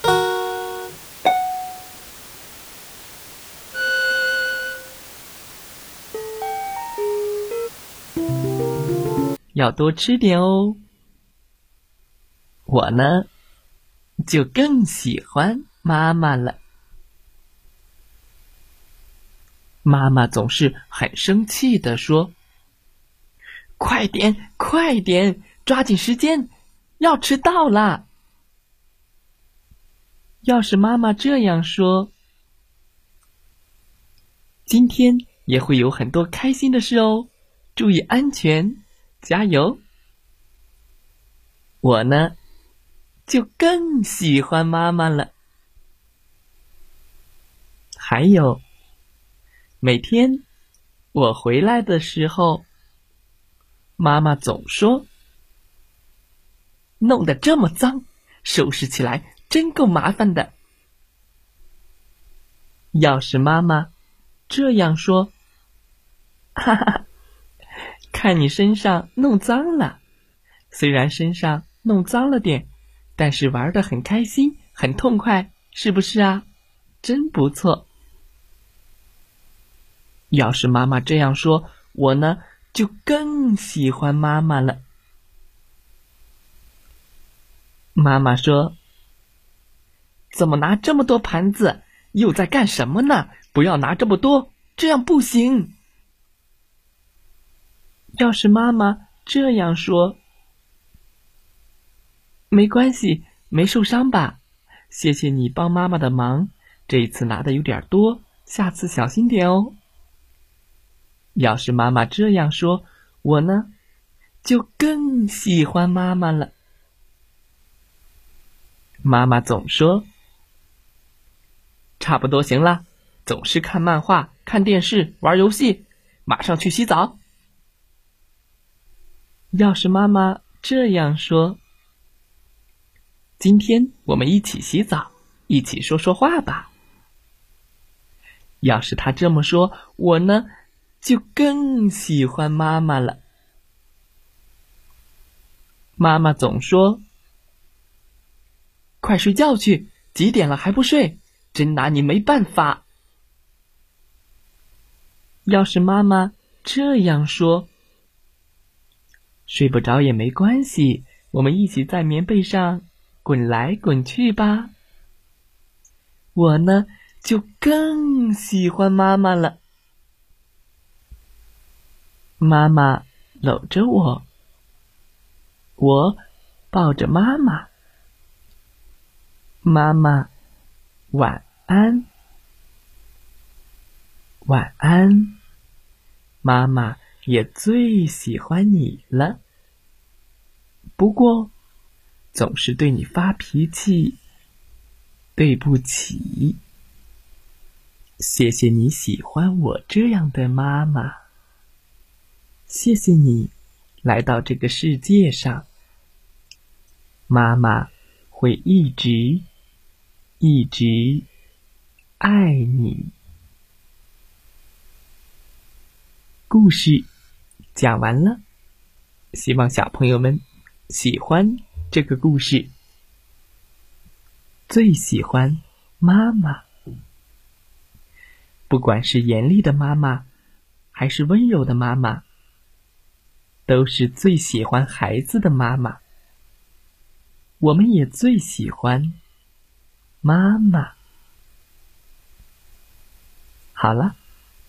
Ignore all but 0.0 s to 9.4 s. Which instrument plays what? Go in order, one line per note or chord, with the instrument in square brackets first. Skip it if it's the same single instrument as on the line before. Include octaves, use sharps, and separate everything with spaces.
[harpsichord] F#4 A#4
[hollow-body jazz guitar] F#5
[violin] C5 F#6
[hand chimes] A4
G5
A#5
G#4
A#4
[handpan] E4
C3
G4
A#4
D3
F4
A4
C#4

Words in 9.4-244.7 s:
要多吃点哦。我呢，就更喜欢妈妈了。妈妈总是很生气的说：“快点，快点，抓紧时间，要迟到啦！”要是妈妈这样说，今天也会有很多开心的事哦。注意安全，加油！我呢，就更喜欢妈妈了。还有，每天我回来的时候，妈妈总说：“弄得这么脏，收拾起来真够麻烦的。”要是妈妈这样说，哈哈。看你身上弄脏了，虽然身上弄脏了点，但是玩的很开心，很痛快，是不是啊？真不错。要是妈妈这样说，我呢就更喜欢妈妈了。妈妈说：“怎么拿这么多盘子？又在干什么呢？不要拿这么多，这样不行。”要是妈妈这样说，没关系，没受伤吧？谢谢你帮妈妈的忙，这一次拿的有点多，下次小心点哦。要是妈妈这样说，我呢，就更喜欢妈妈了。妈妈总说：“差不多行了，总是看漫画、看电视、玩游戏，马上去洗澡。”要是妈妈这样说，今天我们一起洗澡，一起说说话吧。要是她这么说，我呢就更喜欢妈妈了。妈妈总说：“快睡觉去，几点了还不睡？真拿你没办法。”要是妈妈这样说，睡不着也没关系，我们一起在棉被上滚来滚去吧。我呢，就更喜欢妈妈了。妈妈搂着我，我抱着妈妈。妈妈，晚安，晚安。妈妈也最喜欢你了，不过总是对你发脾气。对不起，谢谢你喜欢我这样的妈妈。谢谢你来到这个世界上，妈妈会一直一直爱你。故事讲完了，希望小朋友们喜欢这个故事。最喜欢妈妈，不管是严厉的妈妈，还是温柔的妈妈，都是最喜欢孩子的妈妈。我们也最喜欢妈妈。好了，